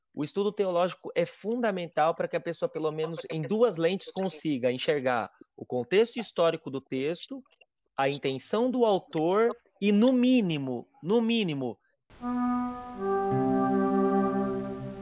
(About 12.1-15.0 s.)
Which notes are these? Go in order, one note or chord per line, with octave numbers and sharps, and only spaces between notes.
B3
G3 G4
C3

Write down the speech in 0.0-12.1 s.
o estudo teológico é fundamental para que a pessoa, pelo menos em duas lentes, consiga enxergar o contexto histórico do texto, a intenção do autor e, no mínimo, no mínimo,